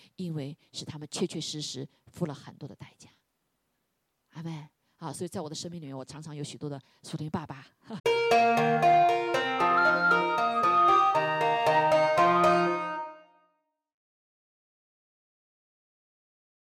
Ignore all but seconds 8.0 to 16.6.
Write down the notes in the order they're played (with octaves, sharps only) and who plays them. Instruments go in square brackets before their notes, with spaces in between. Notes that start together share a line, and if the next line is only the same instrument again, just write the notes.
[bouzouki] A#4
A#3
D#3
F4
A#4
C4
[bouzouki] F3 [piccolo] D#6
[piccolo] F6
[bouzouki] D#4
[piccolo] F6
[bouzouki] A#4 [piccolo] D#6
[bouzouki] A#3
[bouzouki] F3 [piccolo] D#6
[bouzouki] G4
[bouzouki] D#3 [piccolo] A#5
[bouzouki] A#3
D#3
D#4
[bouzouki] F3 [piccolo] C6
[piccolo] D#6
[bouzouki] D#4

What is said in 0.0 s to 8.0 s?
因为是他们确确实实付了很多的代价。阿妹，啊，所以在我的生命里面，我常常有许多的属灵爸爸、